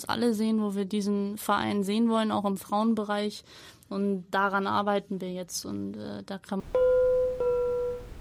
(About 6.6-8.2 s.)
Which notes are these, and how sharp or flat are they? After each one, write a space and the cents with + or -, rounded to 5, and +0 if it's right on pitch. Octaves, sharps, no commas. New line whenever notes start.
B4 +40
B4 -15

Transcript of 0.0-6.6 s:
alle sehen, wo wir diesen Verein sehen wollen, auch im Frauenbereich. Und daran arbeiten wir jetzt. Und äh, da kann